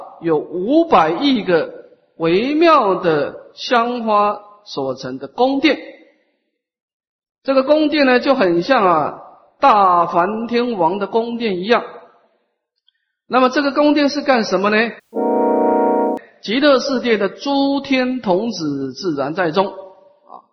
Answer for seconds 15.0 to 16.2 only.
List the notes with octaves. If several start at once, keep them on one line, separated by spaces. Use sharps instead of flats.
A3 B3 C#4 D#4 F#4 A#4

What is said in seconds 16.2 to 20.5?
极乐世界的诸天童子自然在中。